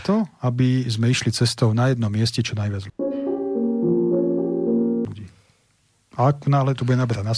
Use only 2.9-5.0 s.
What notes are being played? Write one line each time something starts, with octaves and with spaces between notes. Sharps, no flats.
C#4
G4
A#3
F3
C#4
G4
A#3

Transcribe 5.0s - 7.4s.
ľudí. A ako náhle tu bude nabrať na